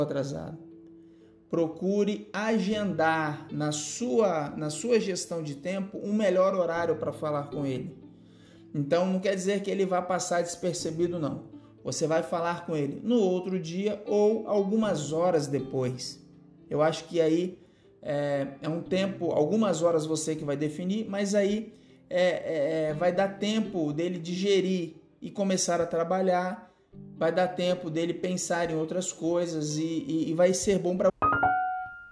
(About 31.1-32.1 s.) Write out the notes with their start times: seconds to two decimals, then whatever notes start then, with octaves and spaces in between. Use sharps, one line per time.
31.22 D#6
31.32 F6
31.43 F#5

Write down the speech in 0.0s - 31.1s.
atrasado procure agendar na sua, na sua gestão de tempo um melhor horário para falar com ele. Então não quer dizer que ele vai passar despercebido, não. Você vai falar com ele no outro dia ou algumas horas depois. Eu acho que aí é, é um tempo, algumas horas você que vai definir, mas aí é, é, é vai dar tempo dele digerir e começar a trabalhar vai dar tempo dele pensar em outras coisas e, e, e vai ser bom para